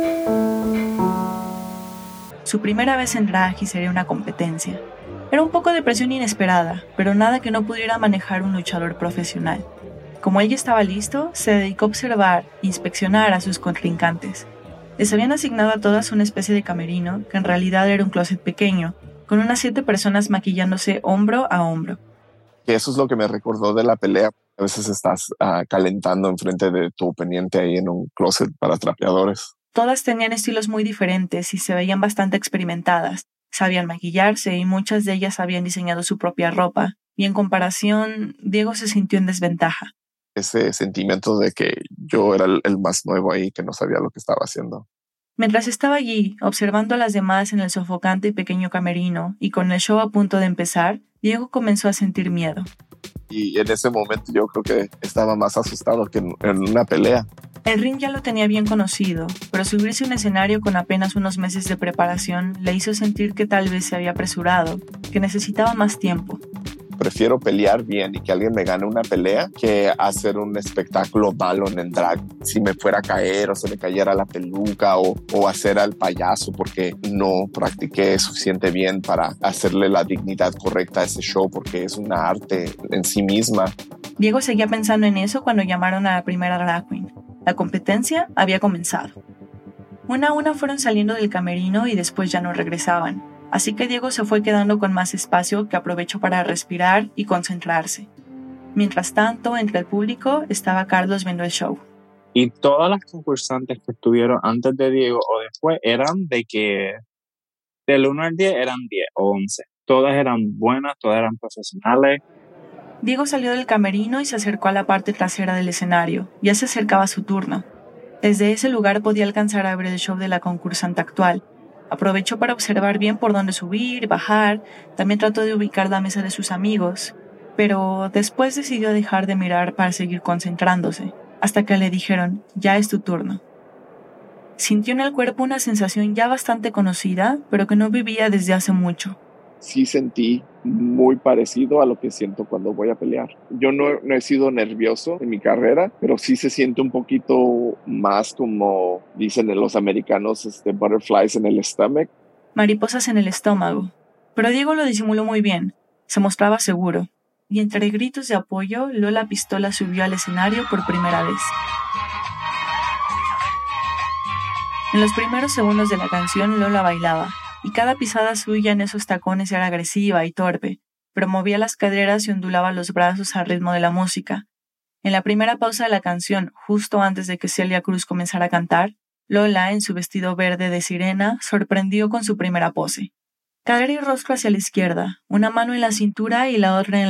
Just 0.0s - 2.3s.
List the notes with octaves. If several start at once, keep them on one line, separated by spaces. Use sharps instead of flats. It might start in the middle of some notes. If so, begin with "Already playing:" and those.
Already playing: E4
A3
A3
F#3